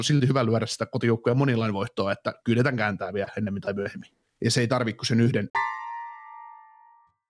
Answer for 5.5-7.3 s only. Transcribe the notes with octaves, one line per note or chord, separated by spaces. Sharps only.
A5 A#5 C6 D6 A6 B6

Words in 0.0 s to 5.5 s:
silti hyvä lyödä sitä kotijoukkoja monilain voittoa, että kyydetään kääntää vielä ennemmin tai myöhemmin. Ja se ei tarvitse sen yhden